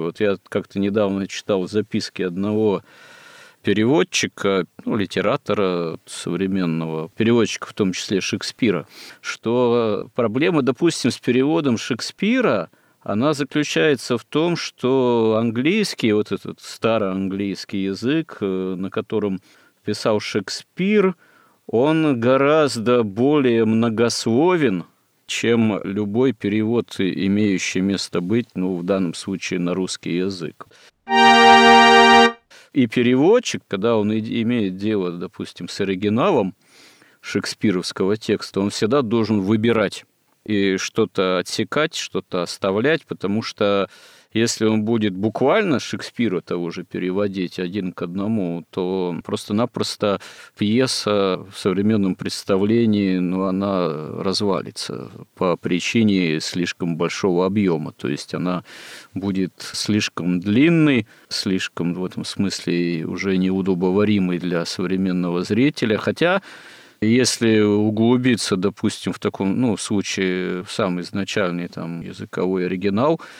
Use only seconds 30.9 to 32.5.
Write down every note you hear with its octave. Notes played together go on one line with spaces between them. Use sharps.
A#3 G4 G5 A#5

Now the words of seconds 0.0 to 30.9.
Вот я как-то недавно читал записки одного переводчика, ну, литератора современного, переводчика в том числе Шекспира, что проблема, допустим, с переводом Шекспира– она заключается в том, что английский, вот этот староанглийский язык, э, на котором писал Шекспир, он гораздо более многословен, чем любой перевод, имеющий место быть, ну, в данном случае на русский язык.